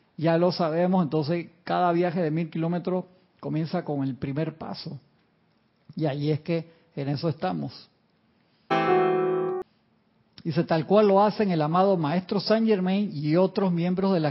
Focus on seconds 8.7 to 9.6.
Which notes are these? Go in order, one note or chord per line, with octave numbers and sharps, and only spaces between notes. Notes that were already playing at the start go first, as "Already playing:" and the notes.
Already playing: E3 A3 C4 G4
F#4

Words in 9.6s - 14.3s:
Dice, tal cual lo hacen el amado Maestro Saint Germain y otros miembros de la